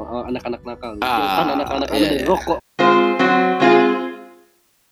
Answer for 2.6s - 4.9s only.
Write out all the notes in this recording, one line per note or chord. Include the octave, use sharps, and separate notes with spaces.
G#3 C4 F4 C5
F#3 C4 F#4
G#3 C4 F4 G#4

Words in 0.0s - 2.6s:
oh, anak-anak nakal. Gitu. Ah, kan anak-anak iya, iya. rokok